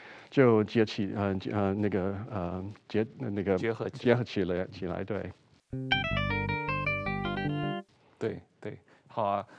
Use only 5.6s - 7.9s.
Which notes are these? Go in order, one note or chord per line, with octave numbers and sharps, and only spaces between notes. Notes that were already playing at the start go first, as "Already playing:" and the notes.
C3
G1 G5
E5
G1
D5
D3 A#4
D3 A#4
G1 C5
G2 D5
G1 G4
G2 F4
G4
D3 F4
G3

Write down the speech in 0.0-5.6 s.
就结起呃呃那个呃结那个结合结合起来起来，对